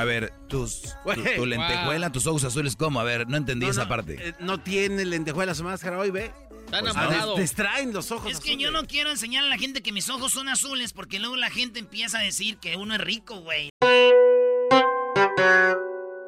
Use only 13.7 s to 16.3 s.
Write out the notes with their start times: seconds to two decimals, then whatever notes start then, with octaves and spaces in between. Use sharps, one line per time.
13.82 B3
14.71 C4
15.16 G3
15.37 F#3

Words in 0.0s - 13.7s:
A ver, tus, tu, lentejuela, tus ojos azules, ¿cómo? A ver, no entendí esa parte. Eh, no tiene lentejuela su máscara hoy, ve. Están pues, distraen los ojos Es que yo no quiero enseñar a la gente que mis ojos son azules porque luego la gente empieza a decir que uno es rico, güey.